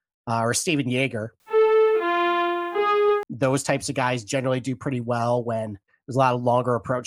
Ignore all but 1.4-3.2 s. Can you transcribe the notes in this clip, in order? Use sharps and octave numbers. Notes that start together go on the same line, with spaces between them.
A4
F4
G#4